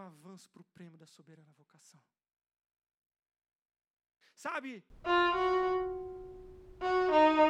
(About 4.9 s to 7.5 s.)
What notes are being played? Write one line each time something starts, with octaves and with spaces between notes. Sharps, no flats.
F4
F#4
F#4
D#4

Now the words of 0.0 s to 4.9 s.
avanço para o prêmio da soberana vocação. Sabe,